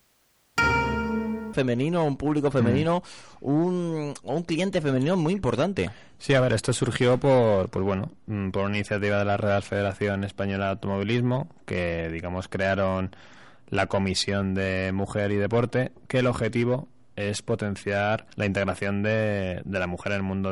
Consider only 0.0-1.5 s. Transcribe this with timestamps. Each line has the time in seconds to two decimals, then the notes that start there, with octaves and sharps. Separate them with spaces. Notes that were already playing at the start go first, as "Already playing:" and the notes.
0.58 D2 C3 A#4
0.88 A3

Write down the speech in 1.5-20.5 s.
femenino un público femenino Mm. un, un cliente femenino muy importante Sí, a ver, esto surgió por, pues bueno, mm, por una iniciativa de la Real Federación Española de Automovilismo, que digamos crearon la Comisión de Mujer y Deporte, que el objetivo es potenciar la integración de, de la mujer en el mundo